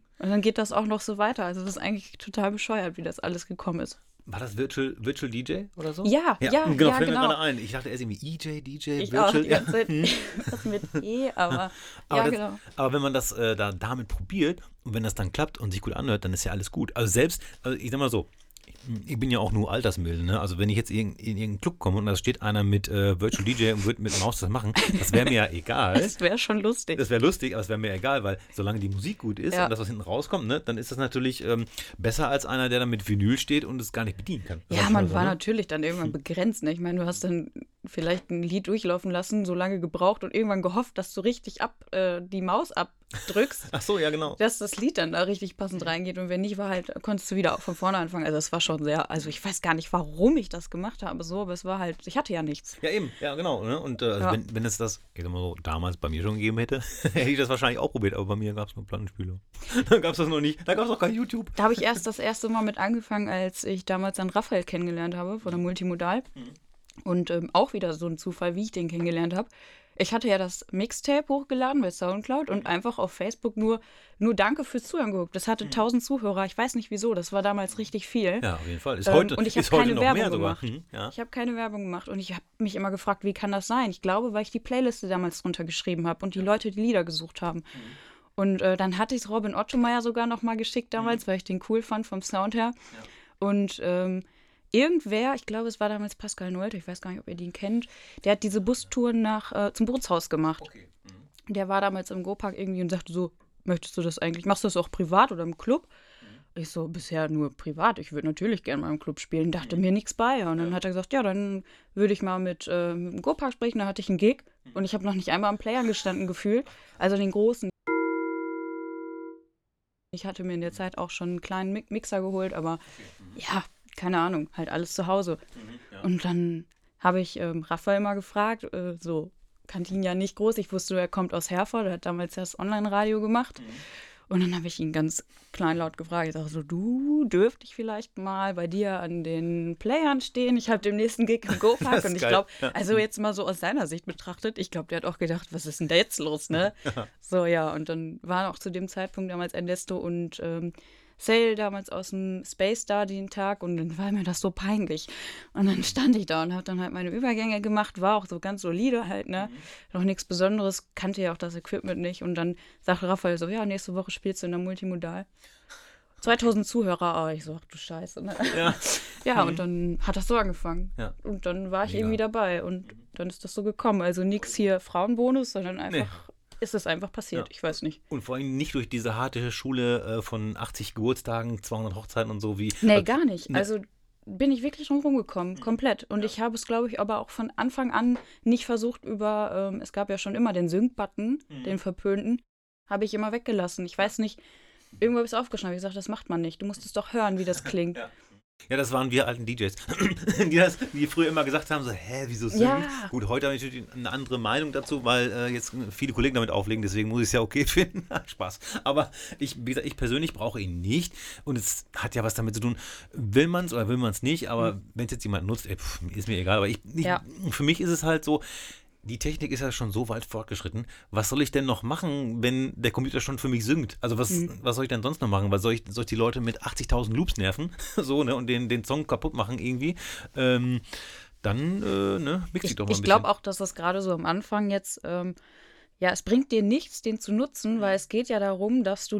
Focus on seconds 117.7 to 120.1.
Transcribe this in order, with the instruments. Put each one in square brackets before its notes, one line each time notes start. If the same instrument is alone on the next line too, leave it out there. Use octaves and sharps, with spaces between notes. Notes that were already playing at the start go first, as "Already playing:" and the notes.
[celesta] E4 F#4 A#4 B5 F6 C7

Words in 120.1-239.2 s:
Ich hatte mir in der Zeit auch schon einen kleinen Mi- Mixer geholt. Aber ja, keine Ahnung. Halt alles zu Hause. Und dann habe ich ähm, Raphael mal gefragt, äh, so, kannte ihn ja nicht groß. Ich wusste, er kommt aus Herford. Er hat damals das Online-Radio gemacht. Und dann habe ich ihn ganz kleinlaut gefragt. Ich sage so, du dürfte ich vielleicht mal bei dir an den Playern stehen? Ich habe den nächsten Gig im ist Und ich glaube, also jetzt mal so aus seiner Sicht betrachtet, ich glaube, der hat auch gedacht, was ist denn da jetzt los, ne? So, ja, und dann waren auch zu dem Zeitpunkt damals Ernesto und ähm, Sale damals aus dem Space den Tag und dann war mir das so peinlich. Und dann stand ich da und habe dann halt meine Übergänge gemacht, war auch so ganz solide halt, ne? Noch nichts Besonderes, kannte ja auch das Equipment nicht. Und dann sagte Raphael so, ja, nächste Woche spielst du in der Multimodal. 2000 Zuhörer, aber ich so, ach du Scheiße, ne? Ja. Ja, und dann hat das so angefangen. Ja. Und dann war ich Mega. irgendwie dabei und dann ist das so gekommen. Also nichts hier Frauenbonus, sondern einfach ist es einfach passiert. Ja. Ich weiß nicht. Und vor allem nicht durch diese harte Schule äh, von 80 Geburtstagen, 200 Hochzeiten und so wie. Nee, Also, gar nicht. ne. Also bin ich wirklich drum rumgekommen, komplett. Und ich habe es, glaube ich, aber auch von Anfang an nicht versucht über, ähm, es gab ja schon immer den Sync-Button, den verpönten, habe ich immer weggelassen. Ich weiß nicht, irgendwo habe ich es aufgeschnappt. Ich gesagt, das macht man nicht. Du musst es doch hören, wie das klingt. Ja. Ja, das waren wir alten DJs, die, das, die früher immer gesagt haben, so, hä, wieso sync? Ja. Gut, heute habe ich natürlich eine andere Meinung dazu, weil äh, jetzt viele Kollegen damit auflegen, deswegen muss ich es ja okay finden. Spaß. Aber ich, wie gesagt, ich persönlich brauche ihn nicht und es hat ja was damit zu tun, will man es oder will man es nicht, aber wenn es jetzt jemand nutzt, ey, pff, ist mir egal, aber ich, ich, Mhm. Ja. für mich ist es halt so, die Technik ist ja schon so weit fortgeschritten. Was soll ich denn noch machen, wenn der Computer schon für mich synkt? Also was, Mhm. was soll ich denn sonst noch machen? Weil soll ich, soll ich die Leute mit 80.000 Loops nerven? so, ne? Und den, den Song kaputt machen irgendwie? Ähm, dann äh, ne, mix ich ich doch mal ein ich glaube auch, dass das gerade so am Anfang jetzt, ähm, ja, es bringt dir nichts, den zu nutzen, weil es geht ja darum, dass du